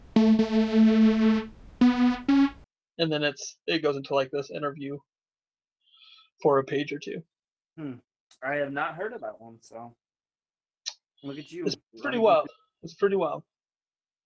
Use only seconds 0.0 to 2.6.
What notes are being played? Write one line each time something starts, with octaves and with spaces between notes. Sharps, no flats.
A3
A3
B3
C#4